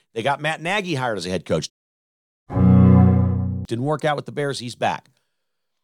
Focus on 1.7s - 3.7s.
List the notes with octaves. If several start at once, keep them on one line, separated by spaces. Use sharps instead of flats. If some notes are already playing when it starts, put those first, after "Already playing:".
F#2 B2